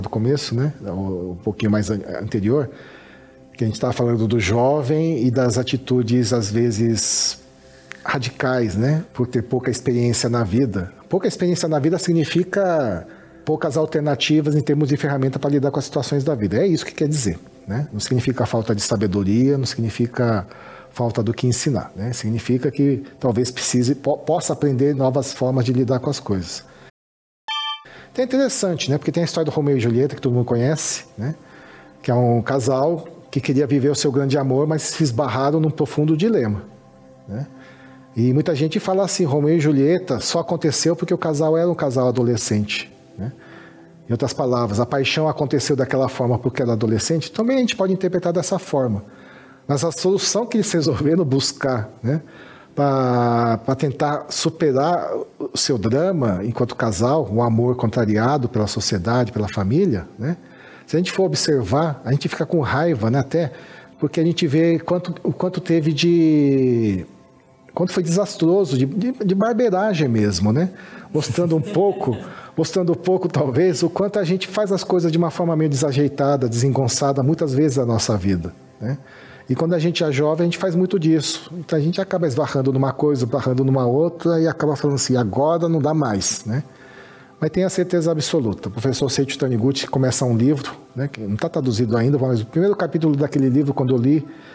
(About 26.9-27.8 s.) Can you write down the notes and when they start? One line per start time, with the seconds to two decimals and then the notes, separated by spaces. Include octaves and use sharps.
27.48 A5 D6 G7